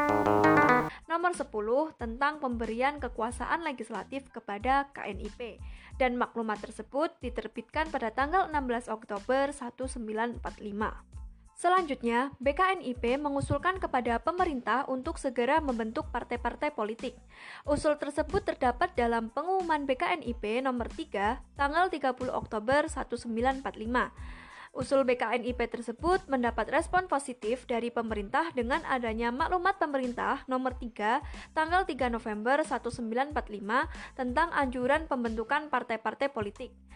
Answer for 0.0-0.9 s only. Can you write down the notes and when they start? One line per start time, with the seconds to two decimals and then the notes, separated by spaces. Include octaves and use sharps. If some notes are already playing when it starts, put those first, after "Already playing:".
Already playing: D4
0.09 G#2
0.26 G#2
0.44 D#3 D#4
0.57 D4
0.62 D#3
0.69 B3